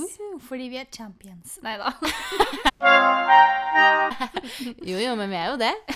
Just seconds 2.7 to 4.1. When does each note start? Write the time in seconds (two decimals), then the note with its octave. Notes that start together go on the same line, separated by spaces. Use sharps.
2.81 G#3 C4 F4 C#5 F5
3.27 G5 A#5
3.73 G#3 D#4 G4 G5 A#5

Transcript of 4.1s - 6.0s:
Jo, jo, men vi er jo det.